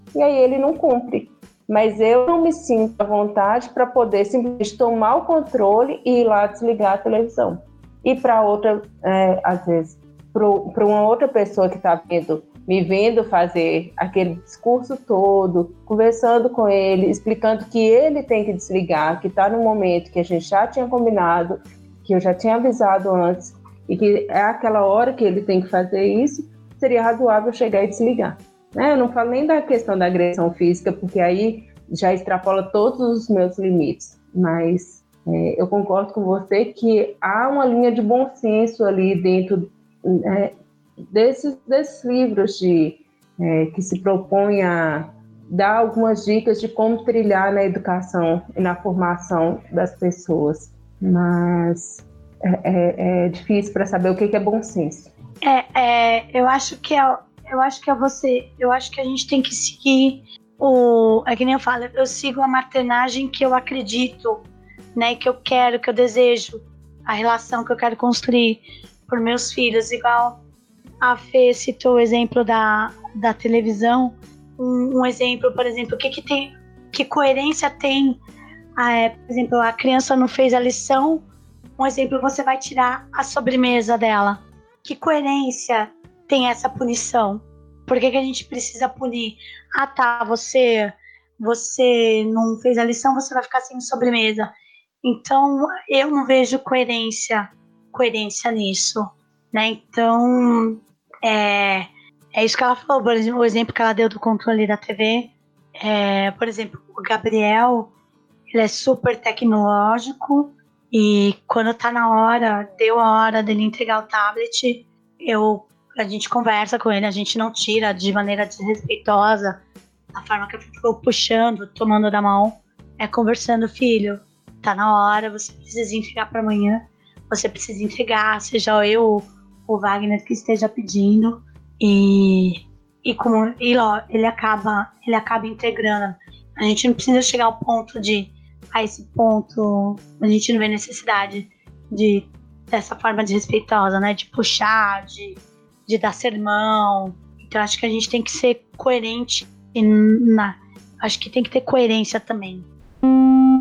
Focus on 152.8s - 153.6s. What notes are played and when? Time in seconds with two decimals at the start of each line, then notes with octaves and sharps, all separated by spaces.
153.03 C4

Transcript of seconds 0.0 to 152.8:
e aí ele não cumpre. Mas eu não me sinto à vontade para poder simplesmente tomar o controle e ir lá desligar a televisão. E para outra, é, às vezes, para uma outra pessoa que está vendo, me vendo fazer aquele discurso todo, conversando com ele, explicando que ele tem que desligar, que está no momento que a gente já tinha combinado, que eu já tinha avisado antes, e que é aquela hora que ele tem que fazer isso, seria razoável chegar e desligar. Né? Eu não falo nem da questão da agressão física, porque aí já extrapola todos os meus limites, mas é, eu concordo com você que há uma linha de bom senso ali dentro é, desses, desses livros de, é, que se propõe a dar algumas dicas de como trilhar na educação e na formação das pessoas, mas é, é, é difícil para saber o que é bom senso. É, é, eu acho que é, eu acho que é você, eu acho que a gente tem que seguir o, é que nem eu falo, eu sigo a maternagem que eu acredito, né, que eu quero, que eu desejo, a relação que eu quero construir por meus filhos, igual a Fê citou o exemplo da, da televisão, um, um exemplo, por exemplo, o que que tem, que coerência tem, é, por exemplo, a criança não fez a lição, um exemplo, você vai tirar a sobremesa dela, que coerência tem essa punição? Por que, que a gente precisa punir? Ah, tá, você você não fez a lição, você vai ficar sem sobremesa. Então, eu não vejo coerência coerência nisso, né? Então, é, é isso que ela falou, por exemplo, o exemplo que ela deu do controle da TV. É, por exemplo, o Gabriel, ele é super tecnológico e quando tá na hora, deu a hora dele entregar o tablet, eu a gente conversa com ele, a gente não tira de maneira desrespeitosa, a forma que eu fico puxando, tomando da mão, é conversando, filho, tá na hora, você precisa entregar para amanhã, você precisa entregar, seja eu o Wagner que esteja pedindo, e, e como e, ó, ele acaba ele acaba integrando. A gente não precisa chegar ao ponto de a esse ponto a gente não vê necessidade de dessa forma desrespeitosa, né? De puxar, de, de dar sermão. Então acho que a gente tem que ser coerente na acho que tem que ter coerência também